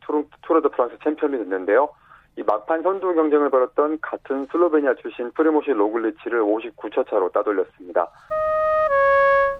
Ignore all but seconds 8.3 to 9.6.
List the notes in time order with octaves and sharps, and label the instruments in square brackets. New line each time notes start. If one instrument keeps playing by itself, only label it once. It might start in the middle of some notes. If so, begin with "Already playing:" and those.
Already playing: [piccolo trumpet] D#5
C#5